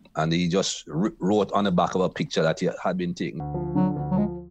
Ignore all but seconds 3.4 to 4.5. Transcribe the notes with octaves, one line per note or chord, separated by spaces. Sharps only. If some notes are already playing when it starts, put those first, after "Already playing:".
Already playing: D2
F3
D3 F#3
D2
F#3
F3 G#3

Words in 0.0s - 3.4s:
and he just wrote on the back of a picture that he had been taken